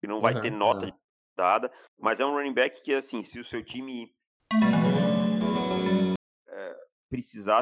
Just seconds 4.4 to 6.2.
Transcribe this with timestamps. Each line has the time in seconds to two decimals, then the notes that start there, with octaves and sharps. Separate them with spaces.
4.51 A3
4.62 B2 G3
4.73 B2 E3
4.84 C#3 F#3
4.95 D2 D3
5.41 E2 E3
5.55 F#2 F#3
5.71 F#2 F#3
5.86 G3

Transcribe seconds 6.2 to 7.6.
é, precisar,